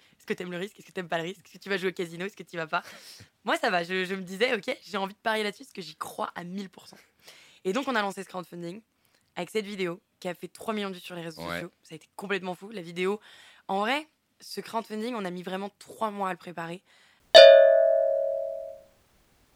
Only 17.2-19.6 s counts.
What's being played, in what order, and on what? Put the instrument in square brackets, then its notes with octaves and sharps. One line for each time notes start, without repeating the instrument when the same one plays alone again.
[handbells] C#5 D#5 E5